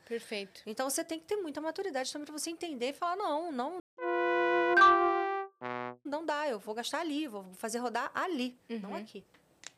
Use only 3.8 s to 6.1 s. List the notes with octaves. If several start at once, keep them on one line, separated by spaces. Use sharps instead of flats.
F4 B4
G4 D6 G6
B2